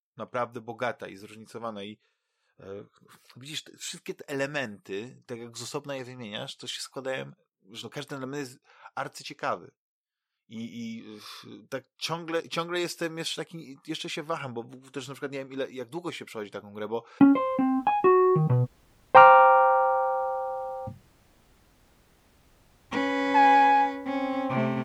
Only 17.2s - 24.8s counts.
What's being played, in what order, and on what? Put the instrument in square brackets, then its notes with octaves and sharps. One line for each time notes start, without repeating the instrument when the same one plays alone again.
[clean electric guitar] C#4
C5
C4
G#5
F#4
D#3
B2
[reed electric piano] C5 G5 A#5 D6 F6
[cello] C#4 B4
[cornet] G#5
[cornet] C4 [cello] C#4
[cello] C3 A3